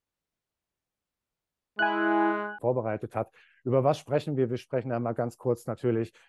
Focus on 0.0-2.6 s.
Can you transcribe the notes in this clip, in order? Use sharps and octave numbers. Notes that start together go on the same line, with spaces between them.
G#3 E4 G#5 F#6